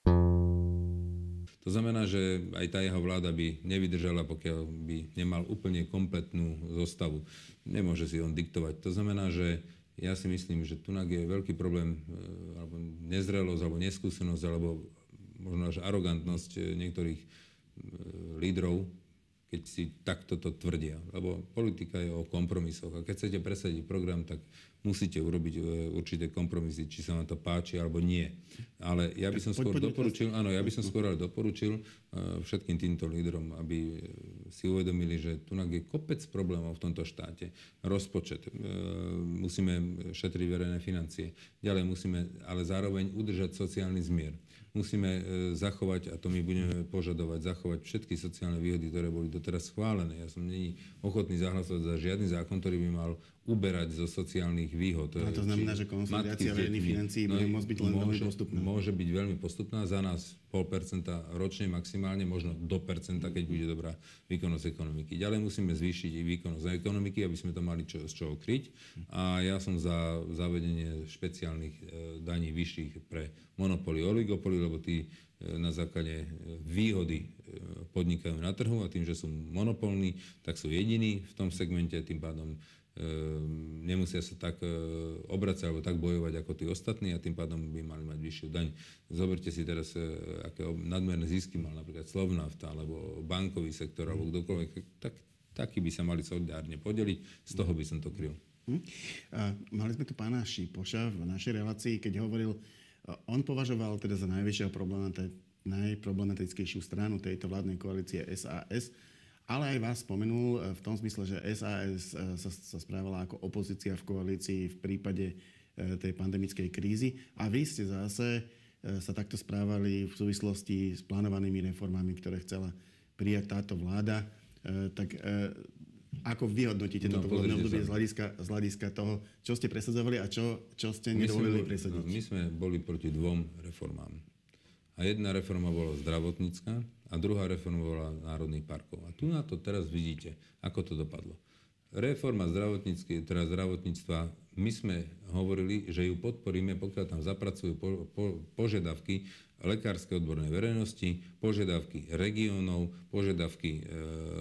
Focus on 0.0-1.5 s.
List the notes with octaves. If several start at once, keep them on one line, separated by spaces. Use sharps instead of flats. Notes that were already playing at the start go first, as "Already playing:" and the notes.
F2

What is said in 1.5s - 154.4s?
To znamená, že aj tá jeho vláda by nevydržala, pokiaľ by nemal úplne kompletnú zostavu. Nemôže si on diktovať. To znamená, že ja si myslím, že tu je veľký problém, e, alebo nezrelosť, alebo neskúsenosť, alebo možno až arogantnosť niektorých lídrov, keď si takto to tvrdia. Lebo politika je o kompromisoch. A keď chcete presadiť program, tak musíte urobiť e, určité kompromisy, či sa vám to páči alebo nie. Ale ja by som skôr doporučil, áno, ja by som skôr ale doporučil e, všetkým týmto lídrom, aby e, si uvedomili, že tu je kopec problémov v tomto štáte. Rozpočet, musíme šetriť verejné financie. Ďalej musíme ale zároveň udržať sociálny zmier. Musíme zachovať, a to my budeme požadovať, zachovať všetky sociálne výhody, ktoré boli doteraz schválené. Ja som není ochotný zahlasovať za žiadny zákon, ktorý by mal uberať zo sociálnych výhod. A to znamená, že konsolidácia verejných financií no, bude môcť byť len môže, veľmi postupná. Môže byť veľmi postupná. Za nás 0,5% ročne maximálne, možno do percenta, keď bude dobrá výkonnosť ekonomiky. Ďalej musíme zvýšiť i výkonnosť ekonomiky, aby sme to mali čo, z čoho kryť. A ja som za zavedenie špeciálnych e, daní vyšších pre monopoly, oligopoly, lebo tí e, na základe výhody e, podnikajú na trhu a tým, že sú monopolní, tak sú jediní v tom segmente, tým pádom nemusia sa tak e, obracať alebo tak bojovať ako tí ostatní a tým pádom by mali mať vyššiu daň. Zoberte si teraz, e, aké nadmerné zisky mal napríklad Slovnafta alebo bankový sektor alebo kdokoľvek, tak, taký by sa mali solidárne podeliť, z toho by som to kryl. Hm? Mali sme tu pána Šipoša v našej relácii, keď hovoril, on považoval teda za najväčšieho najproblematickejšiu stranu tejto vládnej koalície SAS, ale aj vás spomenul v tom zmysle, že SAS e, sa, sa správala ako opozícia v koalícii v prípade e, tej pandemickej krízy a vy ste zase e, sa takto správali v súvislosti s plánovanými reformami, ktoré chcela prijať táto vláda. Tak ako vyhodnotíte no, toto volebné obdobie z hľadiska, z hľadiska toho, čo ste presadzovali a čo, čo ste nedovolili presadiť? No, my sme boli proti dvom reformám. A jedna reforma bola zdravotnícka a druhá reforma bola národných parkov. A tu na to teraz vidíte, ako to dopadlo. Reforma teda zdravotníctva, my sme hovorili, že ju podporíme, pokiaľ tam zapracujú po, po, požiadavky lekárskej odbornej verejnosti, požiadavky regiónov, požiadavky e,